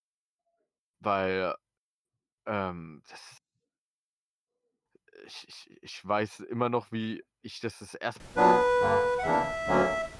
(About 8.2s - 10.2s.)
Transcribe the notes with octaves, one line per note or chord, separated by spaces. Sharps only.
A#2 F#3 B3 D4 B4
G2 D3 A#3
F#5
E2 C#3 E3 A#3 D4 E5
D2 D3 F#3 A#3 C#4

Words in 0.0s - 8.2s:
weil, ähm, das ich ich ich weiß immer noch, wie ich das das 1.